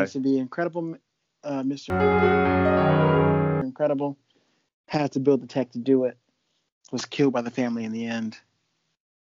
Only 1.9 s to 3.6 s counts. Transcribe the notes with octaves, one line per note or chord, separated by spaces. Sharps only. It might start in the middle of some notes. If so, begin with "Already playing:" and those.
Already playing: F#2 F#4
G#4
F#2
G#4
F#4
F#2
D#5
D#3 C#5
B4
A#4
F#2 G#4